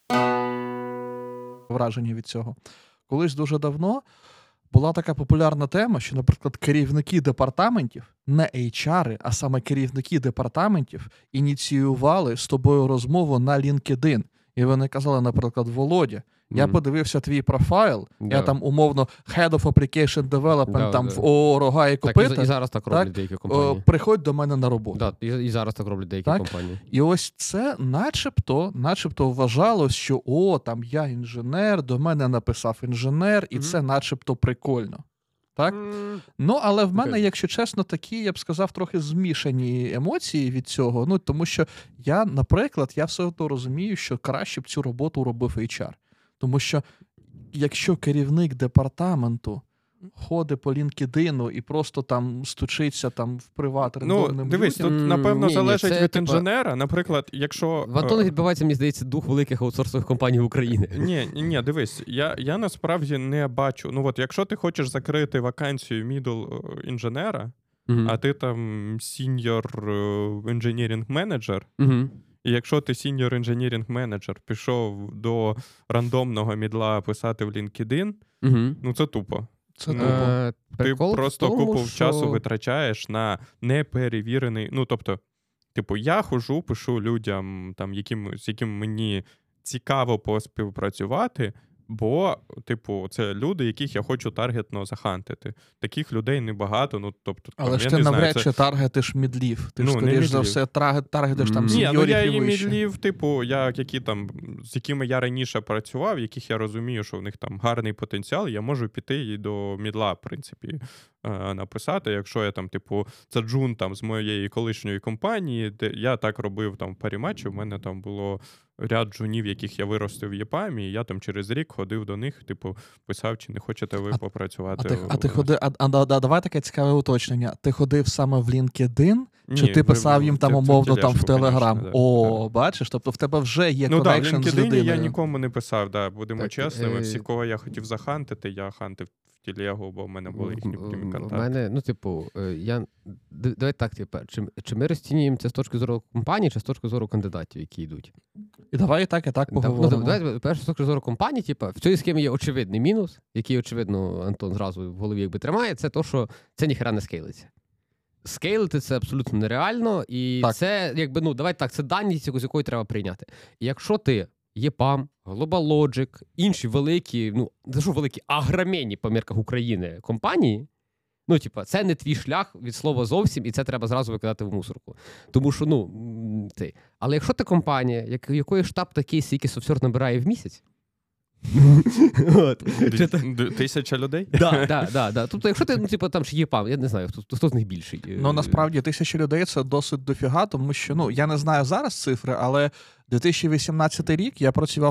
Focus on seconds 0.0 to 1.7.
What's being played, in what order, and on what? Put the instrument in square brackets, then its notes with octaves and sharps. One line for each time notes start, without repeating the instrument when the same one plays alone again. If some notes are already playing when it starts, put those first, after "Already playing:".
[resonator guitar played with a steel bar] B2 B3